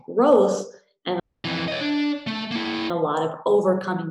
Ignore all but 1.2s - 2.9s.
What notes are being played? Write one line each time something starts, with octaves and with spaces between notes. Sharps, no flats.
F2 E3
C#5 D#5
D4
A3
A#3 E4